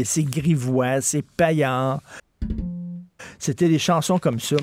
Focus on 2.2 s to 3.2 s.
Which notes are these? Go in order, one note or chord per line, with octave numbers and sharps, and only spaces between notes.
G3
A#3
F3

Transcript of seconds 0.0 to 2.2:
C'est grivois, c'est paillard.